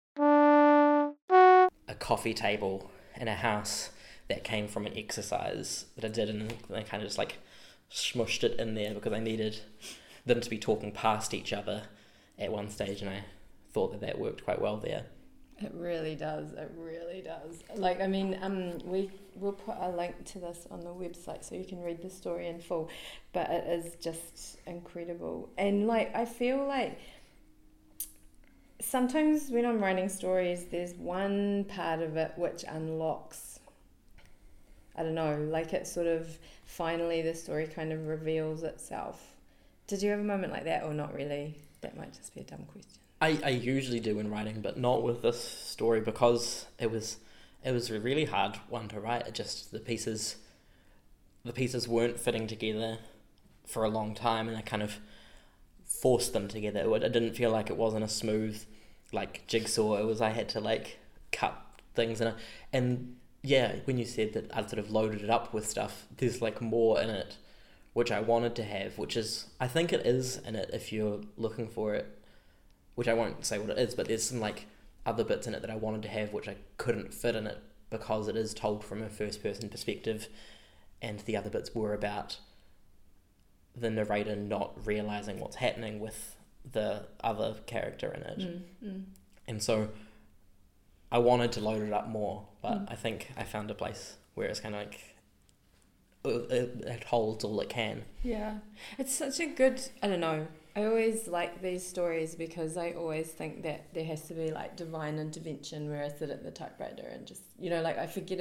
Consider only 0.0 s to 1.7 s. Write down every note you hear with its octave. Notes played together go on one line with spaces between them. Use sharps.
D4
F#4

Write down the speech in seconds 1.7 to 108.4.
a coffee table in a house that came from an exercise that I did, and I kind of just like smushed it in there because I needed them to be talking past each other at one stage, and I thought that that worked quite well there. It really does. It really does. Like, I mean, um, we will put a link to this on the website so you can read the story in full. But it is just incredible, and like, I feel like sometimes when I'm writing stories, there's one part of it which unlocks I don't know, like it sort of finally the story kind of reveals itself. Did you have a moment like that, or not really? That might just be a dumb question. I, I usually do in writing, but not with this story because it was it was a really hard one to write. It just the pieces the pieces weren't fitting together for a long time, and I kind of forced them together. It, didn't feel like it wasn't a smooth like jigsaw. It was I had to like cut things and and yeah, when you said that I'd sort of loaded it up with stuff, there's like more in it, which I wanted to have, which is I think it is in it if you're looking for it, which I won't say what it is, but there's some like other bits in it that I wanted to have which I couldn't fit in it because it is told from a first person perspective, and the other bits were about the narrator not realizing what's happening with the other character in it. Mm, mm. And so I wanted to load it up more, but Mm. I think I found a place where it's kind of like uh, it, it holds all it can. Yeah, it's such a good. I don't know. I always like these stories because I always think that there has to be like divine intervention where I sit at the typewriter and just you know like I forget